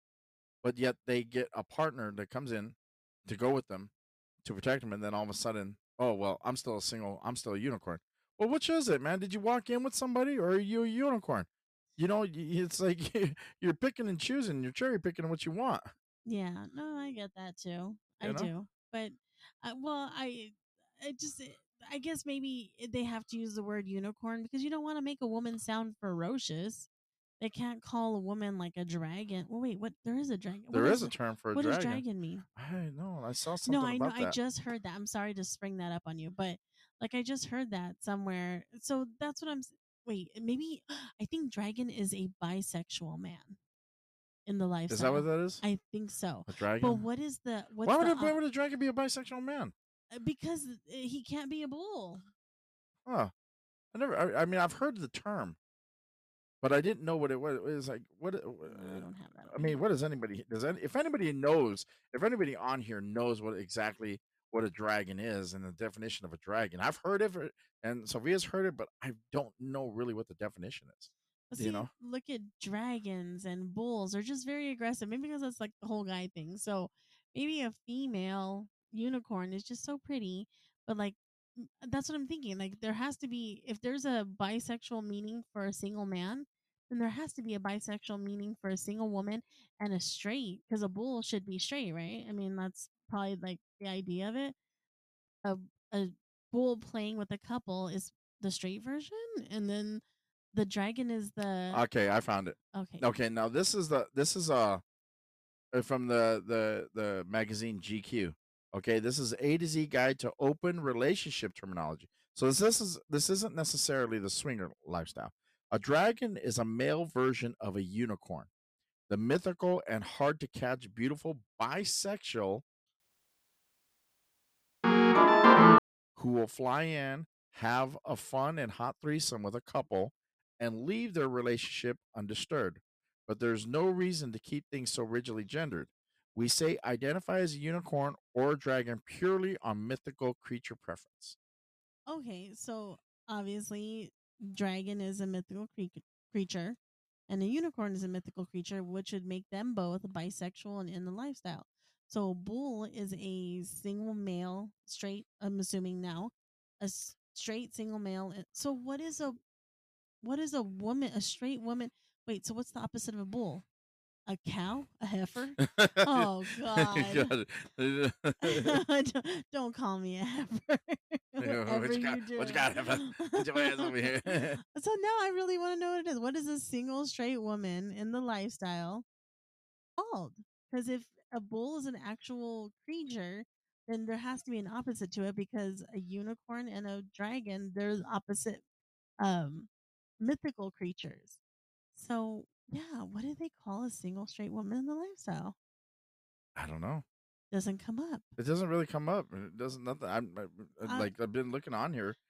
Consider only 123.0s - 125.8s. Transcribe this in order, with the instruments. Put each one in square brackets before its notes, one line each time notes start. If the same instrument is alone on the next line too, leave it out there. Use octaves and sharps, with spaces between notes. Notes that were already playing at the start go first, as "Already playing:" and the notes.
[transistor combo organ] F#3 A#3 G#4
[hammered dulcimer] G#3 E4 F4 [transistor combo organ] D4
[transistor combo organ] A5
[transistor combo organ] A#3 G4 C5 [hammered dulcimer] B3 D4 F4
[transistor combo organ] E3 A3 [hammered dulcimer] D4 G#4